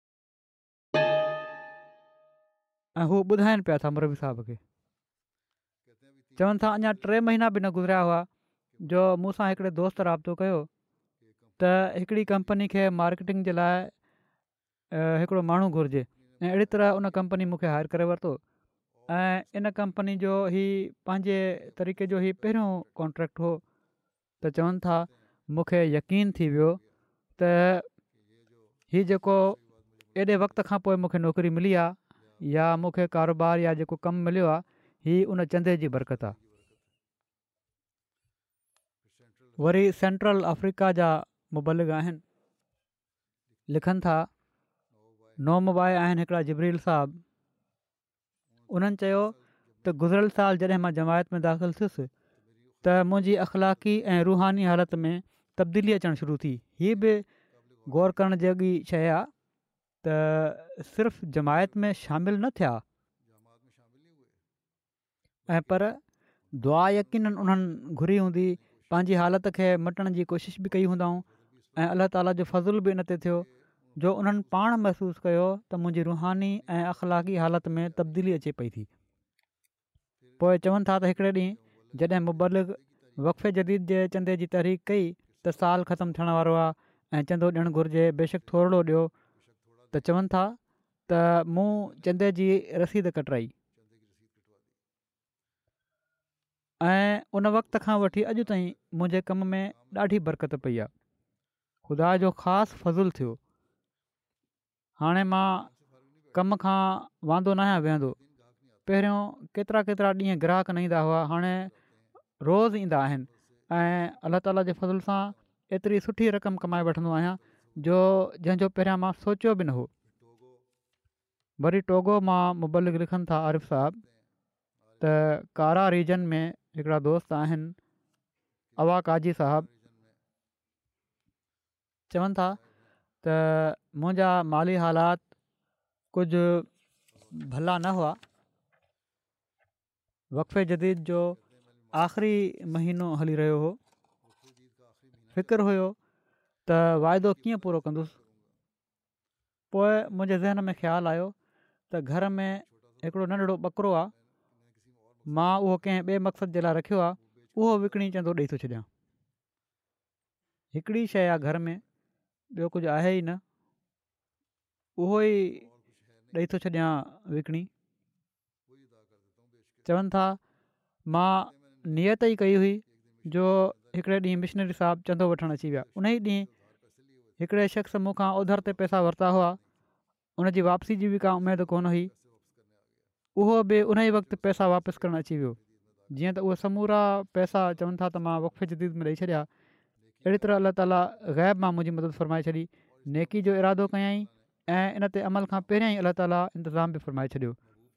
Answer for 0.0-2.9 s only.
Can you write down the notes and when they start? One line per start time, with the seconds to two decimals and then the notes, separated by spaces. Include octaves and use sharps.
0.94 D#5 G#5 A5